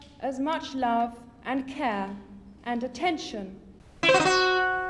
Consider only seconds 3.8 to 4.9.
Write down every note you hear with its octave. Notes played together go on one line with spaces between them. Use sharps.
E4
C5
F#4
D#4
F#4